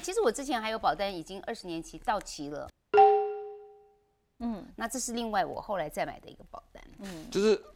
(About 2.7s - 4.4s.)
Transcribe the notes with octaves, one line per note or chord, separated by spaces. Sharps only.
G#4 G5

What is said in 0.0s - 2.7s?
其实我之前还有保单，已经二十年期到期了。